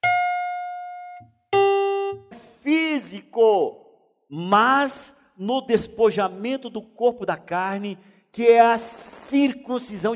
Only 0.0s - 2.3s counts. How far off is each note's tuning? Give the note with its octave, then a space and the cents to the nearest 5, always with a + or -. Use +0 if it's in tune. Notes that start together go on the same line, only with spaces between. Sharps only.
F5 +40
G4 +15